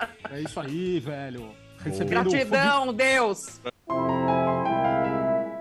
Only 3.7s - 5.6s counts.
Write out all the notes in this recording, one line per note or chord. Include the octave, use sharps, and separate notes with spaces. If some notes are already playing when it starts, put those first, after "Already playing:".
F2 C3 F3 C4 E4 C6
A#5
G#5
C6
C2 A#2 G#3 E4 G5
F5
E5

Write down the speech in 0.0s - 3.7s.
É isso aí, velho. Recebendo Gratidão, Deus!